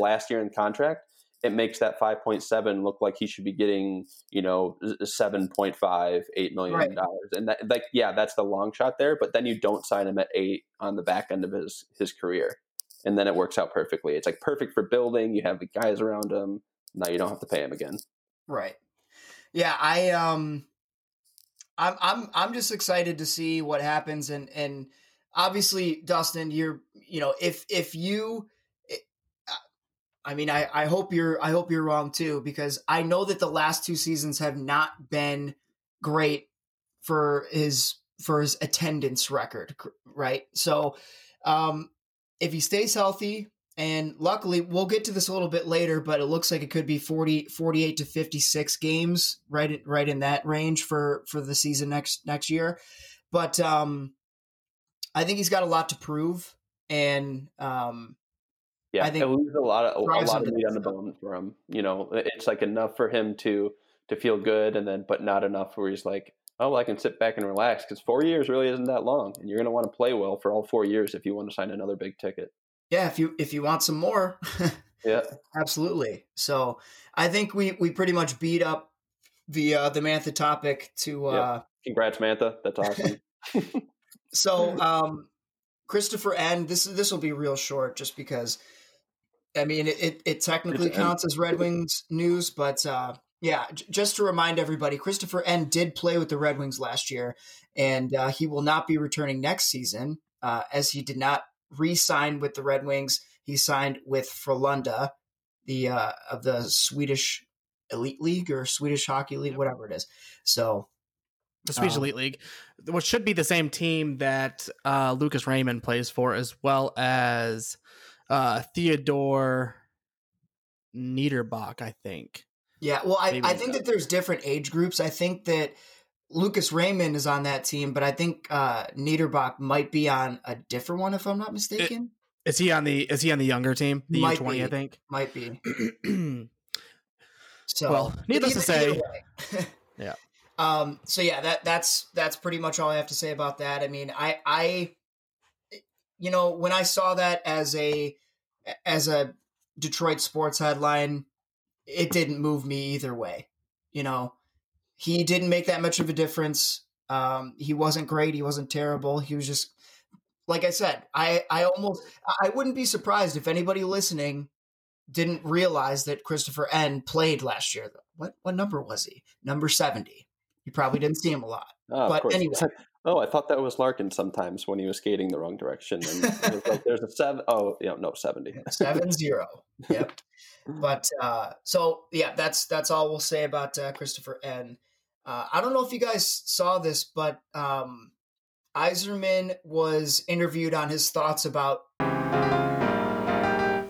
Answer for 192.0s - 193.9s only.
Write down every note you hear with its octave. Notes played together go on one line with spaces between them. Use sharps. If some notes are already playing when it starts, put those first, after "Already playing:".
Already playing: C#2 C#3 E3 G#3 C4 G4
C#2 C#3 E3 G#3 C4 F4
G4
F4
A#1 G#2 G3 A#3
A#1 G#2 G3 A#3 F4
G4
G4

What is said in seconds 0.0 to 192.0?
last year in contract, it makes that 5.7 look like he should be getting you know 7.5 8 million Right. dollars and that like yeah that's the long shot there but then you don't sign him at 8 on the back end of his his career and then it works out perfectly it's like perfect for building you have the guys around him now you don't have to pay him again Right. Yeah, I um I'm I'm I'm just excited to see what happens and and obviously Dustin you're you know if if you I mean I I hope you're I hope you're wrong too because I know that the last two seasons have not been great for his for his attendance record, right? So um if he stays healthy, and luckily, we'll get to this a little bit later, but it looks like it could be 40, 48 to 56 games, right, in- right in that range for, for the season next, next year. But, um, I think he's got a lot to prove. and um, Yeah, I think it leaves a lot of a lot of to meat on the bone for him. You know, it's like enough for him to to feel good, and then but not enough where he's like, oh, well, I can sit back and relax because four years really isn't that long, and you're going to want to play well for all four years if you want to sign another big ticket. Yeah, if you if you want some more, Yeah, absolutely. So I think we we pretty much beat up the uh, the Mantha topic to uh, congrats, Mantha. That's awesome. So, um, Christoffer Ehn. This this will be real short, just because. I mean, it it, it technically counts as Red Wings news, but uh, yeah, j- just to remind everybody, Christoffer Ehn. did play with the Red Wings last year, and uh, he will not be returning next season, uh, as he did not re-sign with the Red Wings. He signed with Frölunda, the uh, of the Swedish Elite League or Swedish Hockey League, whatever it is. So the Swedish Um, Elite League, which should be the same team that uh, Lucas Raymond plays for, as well as uh, Theodor Niederbach, I think. Yeah, well, I, Maybe I think that there's different age groups. I think that Lucas Raymond is on that team, but I think uh, Niederbach might be on a different one, if I'm not mistaken. Is he on the Is he on the younger team, the Might twenty? be. I think. might be. So, Well, needless to say- Yeah. Um. So yeah, that that's that's pretty much all I have to say about that. I mean, I I, you know, when I saw that as a as a Detroit sports headline, it didn't move me either way. You know, he didn't make that much of a difference. Um, he wasn't great. He wasn't terrible. He was just like I said. I I almost I wouldn't be surprised if anybody listening didn't realize that Christoffer Ehn played last year. What what number was he? Number seventy. You probably didn't see him a lot. Oh, But anyway. Oh, I thought that was Larkin sometimes when he was skating the wrong direction. And like, there's a seven. Oh, yeah, no, 70. Seven zero. Yep. But uh, so yeah, that's that's all we'll say about uh, Christoffer Ehn. Uh, I don't know if you guys saw this, but um, Yzerman was interviewed on his thoughts about